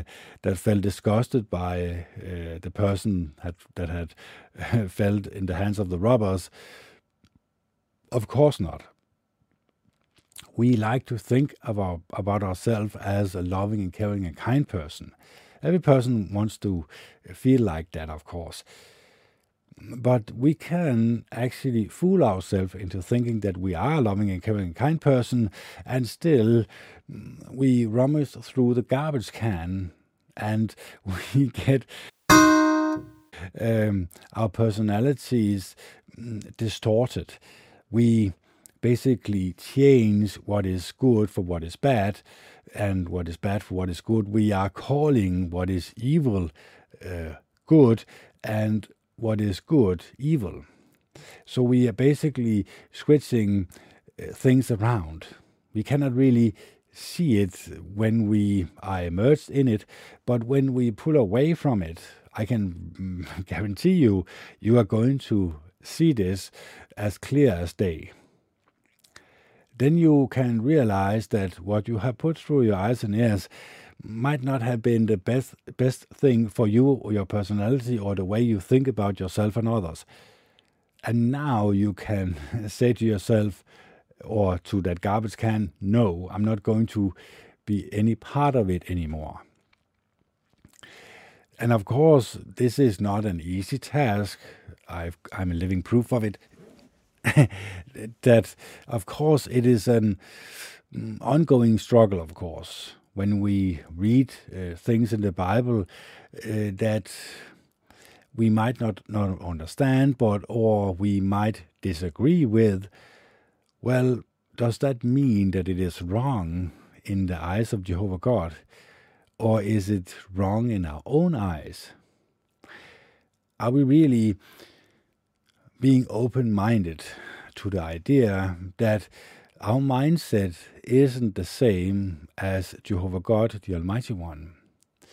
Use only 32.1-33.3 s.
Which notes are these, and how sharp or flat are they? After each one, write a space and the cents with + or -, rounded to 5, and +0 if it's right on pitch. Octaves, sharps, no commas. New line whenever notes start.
D#4 +0 F#4 -5 C5 +0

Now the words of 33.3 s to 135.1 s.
um, our personalities mm, distorted. We basically change what is good for what is bad and what is bad for what is good. We are calling what is evil uh, good and what is good evil. So we are basically switching uh, things around. We cannot really see it when we are immersed in it, but when we pull away from it, I can guarantee you, you are going to see this as clear as day then you can realize that what you have put through your eyes and ears might not have been the best best thing for you or your personality or the way you think about yourself and others. And now you can say to yourself or to that garbage can, no, I'm not going to be any part of it anymore. And of course, this is not an easy task. i am a living proof of it. that, of course, it is an mm, ongoing struggle, of course, when we read uh, things in the Bible uh, that we might not, not understand, but or we might disagree with. Well, does that mean that it is wrong in the eyes of Jehovah God? Or is it wrong in our own eyes? Are we really being open minded to the idea that our mindset isn't the same as Jehovah God, the Almighty One.